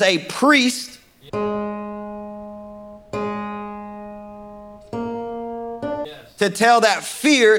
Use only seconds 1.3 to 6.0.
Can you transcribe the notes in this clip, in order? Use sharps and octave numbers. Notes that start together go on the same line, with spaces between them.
G#3
G#3
A#3
D4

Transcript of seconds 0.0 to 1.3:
a priest